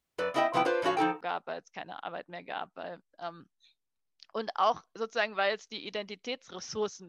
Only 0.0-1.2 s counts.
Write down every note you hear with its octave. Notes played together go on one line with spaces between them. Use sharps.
F#2 B4 D5
B3 C#4 E4 D#5 E5 G5
C3 F3 B3 E4 G5
D4 F4 B4 C5
A2 F3 C#4 F#4 F5
F3 D#4 A4 G5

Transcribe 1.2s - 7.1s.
gab, weil es keine Arbeit mehr gab, weil ähm, und auch sozusagen, weil es die Identitätsressourcen